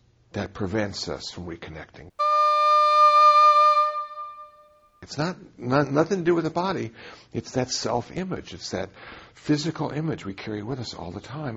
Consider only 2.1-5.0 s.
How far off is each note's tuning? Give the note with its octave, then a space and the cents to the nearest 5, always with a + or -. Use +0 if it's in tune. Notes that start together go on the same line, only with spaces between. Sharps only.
D5 +35